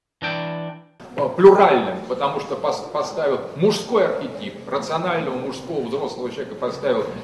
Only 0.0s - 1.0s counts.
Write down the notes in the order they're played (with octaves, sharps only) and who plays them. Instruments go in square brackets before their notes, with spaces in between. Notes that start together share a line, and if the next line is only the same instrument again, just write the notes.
[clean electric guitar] E3 D4 G5